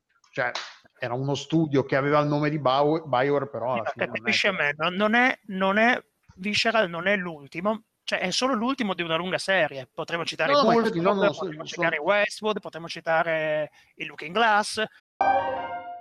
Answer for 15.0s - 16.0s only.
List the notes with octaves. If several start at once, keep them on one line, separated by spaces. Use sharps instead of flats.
G5
C#5
A#5
C5
F5